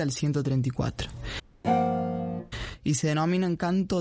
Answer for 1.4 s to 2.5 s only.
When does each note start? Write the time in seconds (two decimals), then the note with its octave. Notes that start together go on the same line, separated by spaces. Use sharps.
1.65 G2 F3 A#3 F#5 G5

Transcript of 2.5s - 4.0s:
y se denominan canto